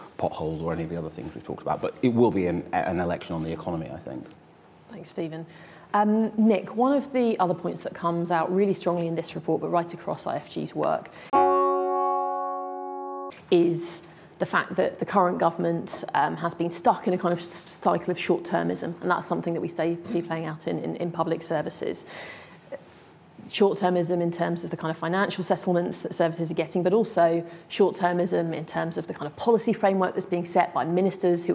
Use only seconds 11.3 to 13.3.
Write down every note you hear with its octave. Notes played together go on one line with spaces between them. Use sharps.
C#4 F#4